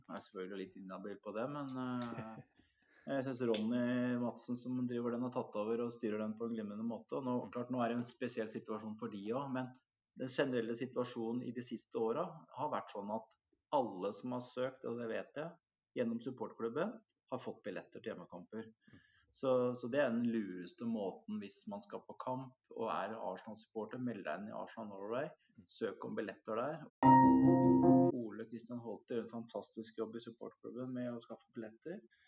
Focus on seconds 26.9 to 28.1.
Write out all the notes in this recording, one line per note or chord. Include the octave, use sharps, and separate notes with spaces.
C3 F3 A#5
C2
C3 F3
C2
C3 F3